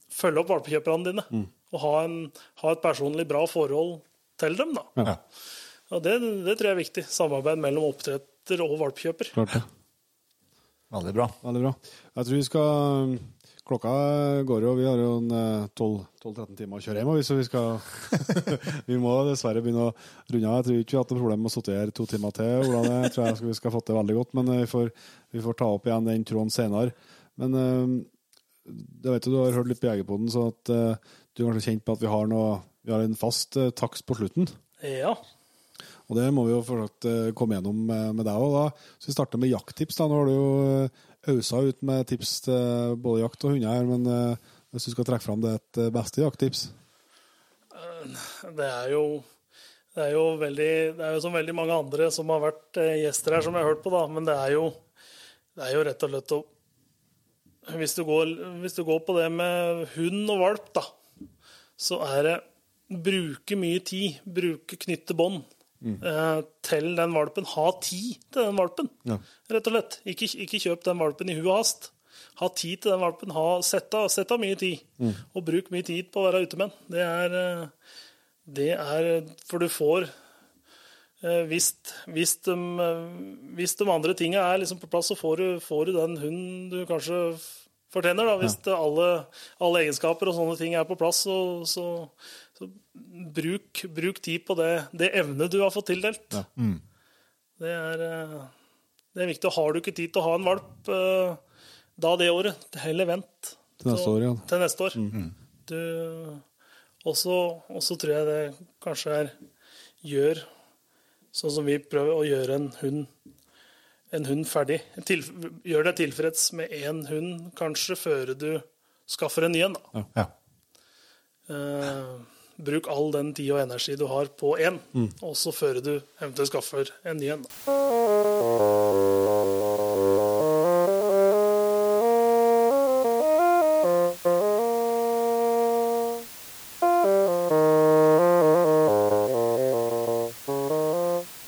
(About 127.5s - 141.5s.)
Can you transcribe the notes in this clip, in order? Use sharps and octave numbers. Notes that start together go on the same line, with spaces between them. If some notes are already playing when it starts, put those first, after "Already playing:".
C#4
A#3
G#3
G#3
A#2
G#2
G2
G#2
G2
G#2
G#2
G2
G#2
D#3
F3
G3
G#3
G3
G#3
A#3
C#4
C4
A#3
D#4
F4
D#4
F3
F3
G#3
A#3
F4
G3
F3
D#3
F3
D#3
F3
D#3
G#2
G#2
C3
A#2
C3
A#2
A#2
A#2
C#3
D#3
F3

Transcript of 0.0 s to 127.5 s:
følge opp valpekjøperne dine. Og ha, en, ha et personlig bra forhold til dem, da. Ja. Og det, det tror jeg er viktig. Samarbeid mellom oppdretter og valpkjøper. Klart det. Veldig bra. Veldig bra. Jeg tror vi skal Klokka går jo, vi har jo en eh, 12-13 timer å kjøre hjem, så vi skal Vi må dessverre begynne å runde av. Jeg tror ikke vi har hatt noe problem med å sitte her to timer til, Ola. Det tror jeg vi skal få til veldig godt, men eh, vi får, vi får ta opp igjen den tråden senere. Men jeg vet jo du har hørt litt på Jegerpoden, så at eh, du er kanskje kjent på at vi har, noe, vi har en fast eh, takst på slutten. Ja. Og det må vi jo fortsatt eh, komme gjennom med, deg òg. Så vi starter med jakttips. da. Nå har du jo eh, ausa ut med tips til både jakt og hunder her, men eh, hvis du skal trekke fram et eh, beste jakttips? Det er jo det er jo veldig Det er jo som veldig mange andre som har vært eh, gjester her, som jeg har hørt på, da. Men det er jo, det er jo rett og slett å hvis du, går, hvis du går på det med hund og valp, da, så er det bruke mye tid, bruke knytte bånd eh, Tell den valpen. Ha tid til den valpen, Ja. rett og slett. Ikke, ikke kjøp den valpen i hu og hast. Ha tid til den valpen. Ha, sett av sett av mye tid. Og bruk mye tid på å være ute med den. Det er, eh, det er For du får eh, hvis, hvis, de, hvis de andre tingene er liksom på plass, så får du, får du den hunden du kanskje fortjener. Da. Hvis ja. alle, alle egenskaper og sånne ting er på plass, så, så, så bruk, bruk tid på det, det evnet du har fått tildelt. Ja. Det, er, eh, det er viktig. Har du ikke tid til å ha en valp eh, da det året, heller vent. Til neste år, ja. Til neste år. Du, og så tror jeg det kanskje er gjør sånn som vi prøver å gjøre en hund en hund ferdig. Til, gjør deg tilfreds med én hund, kanskje, før du skaffer en ny en. da. Ja. Eh, bruk all den tid og energi du har på én, også før du eventuelt skaffer en ny en.